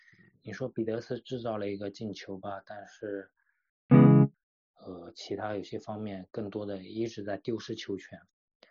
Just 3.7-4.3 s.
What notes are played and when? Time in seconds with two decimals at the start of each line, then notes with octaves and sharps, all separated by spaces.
3.91 C#3 E3 G#3 B3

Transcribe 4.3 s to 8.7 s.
呃，其他有些方面更多的一直在丢失球权。